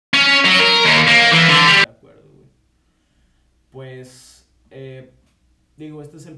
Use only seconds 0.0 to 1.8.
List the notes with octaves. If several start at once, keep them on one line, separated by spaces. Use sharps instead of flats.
C#4
F#3
A#4
D#2
A#3
E3
D3
G3